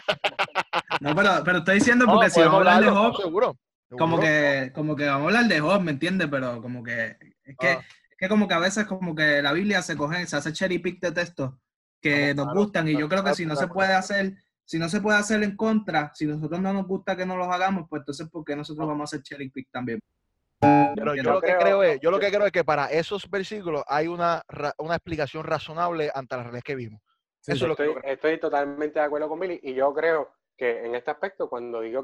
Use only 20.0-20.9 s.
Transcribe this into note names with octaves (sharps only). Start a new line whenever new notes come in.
D3 G#5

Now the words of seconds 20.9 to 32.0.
¿Me Pero yo lo que creo- es, yo lo que creo es que para esos versículos hay una, ra- una explicación razonable ante las realidades que vimos. Sí, Eso es lo que Estoy, yo creo. estoy totalmente de acuerdo con Billy y yo creo que en este aspecto, cuando digo